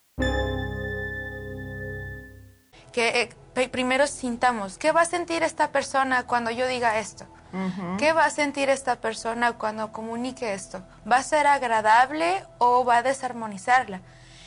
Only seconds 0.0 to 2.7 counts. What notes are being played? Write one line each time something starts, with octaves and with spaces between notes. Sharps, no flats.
C2 G2 C4 G#4 A6